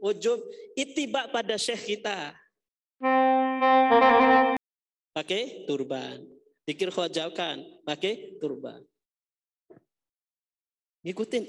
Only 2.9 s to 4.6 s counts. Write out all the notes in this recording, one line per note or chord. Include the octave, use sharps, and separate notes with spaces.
C4
C4
A#3
C4
A#3
C4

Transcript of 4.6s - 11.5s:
Pakai turban. Dikir khawajaukan, pakai turban. Ngikutin